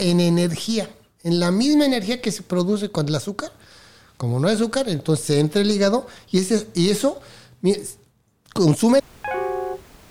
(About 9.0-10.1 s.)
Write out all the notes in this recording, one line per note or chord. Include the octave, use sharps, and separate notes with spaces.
F#4 G4 C5 F#5 G#5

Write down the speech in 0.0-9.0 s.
en energía. En la misma energía que se produce con el azúcar. Como no hay azúcar, entonces entra el hígado y, ese, y eso consume